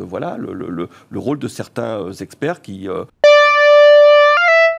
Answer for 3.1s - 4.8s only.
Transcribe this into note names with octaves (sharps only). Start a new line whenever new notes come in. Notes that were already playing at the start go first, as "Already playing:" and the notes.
D5
F5
E5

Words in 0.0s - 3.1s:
voilà, le, le, le, rôle de certains experts qui,